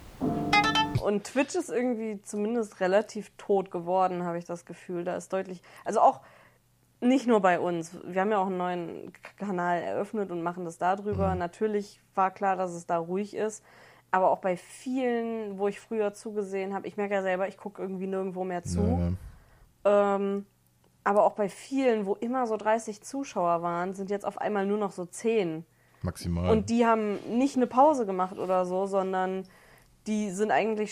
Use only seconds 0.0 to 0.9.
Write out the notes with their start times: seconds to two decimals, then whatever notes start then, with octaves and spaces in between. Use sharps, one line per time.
0.21 G#1 G2 D3 F3 A3
0.53 G#4
0.64 A4
0.75 A4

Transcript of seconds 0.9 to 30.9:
und Twitch ist irgendwie zumindest relativ tot geworden, habe ich das Gefühl. Da ist deutlich, also auch nicht nur bei uns. Wir haben ja auch einen neuen Kanal eröffnet und machen das darüber. Natürlich war klar, dass es da ruhig ist. Aber auch bei vielen, wo ich früher zugesehen habe, ich merke ja selber, ich gucke irgendwie nirgendwo mehr zu. Ja. Ähm, aber auch bei vielen, wo immer so 30 Zuschauer waren, sind jetzt auf einmal nur noch so 10. Maximal. Und die haben nicht eine Pause gemacht oder so, sondern die sind eigentlich